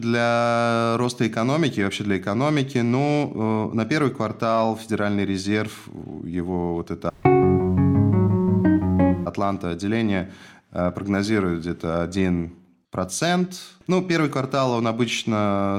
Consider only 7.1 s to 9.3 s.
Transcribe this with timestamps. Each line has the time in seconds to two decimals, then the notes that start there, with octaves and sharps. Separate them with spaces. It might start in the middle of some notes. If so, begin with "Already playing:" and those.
7.25 C#3 F#4
7.42 F#2
7.60 F#2
7.77 C#3
7.95 G#2
8.13 F#3
8.30 F#3
8.48 G#2
8.64 F#2 D#4
8.82 F#2
8.99 F3 C#4